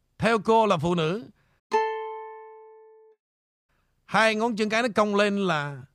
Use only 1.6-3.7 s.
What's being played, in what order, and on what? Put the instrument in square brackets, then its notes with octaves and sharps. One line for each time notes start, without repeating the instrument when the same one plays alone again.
[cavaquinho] A4 C6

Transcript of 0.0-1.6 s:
Theo cô là phụ nữ.